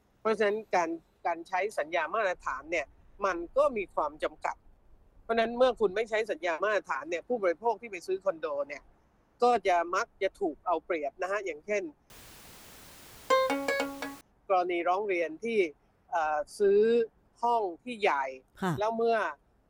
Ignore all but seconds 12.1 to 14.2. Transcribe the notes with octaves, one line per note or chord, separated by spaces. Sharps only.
C5
C#4
C#5
C#4
C#4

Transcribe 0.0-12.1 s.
เพราะฉะนั้นการการใช้สัญญามาตรฐานเนี่ยมันก็มีความจำกัดเพราะนั้นเมื่อคุณไม่ใช้สัญญามาตรฐานเนี่ยผู้บริโภคที่ไปซื้อคอนโดเนี่ยก็จะมักจะถูกเอาเปรียบนะฮะอย่างเช่น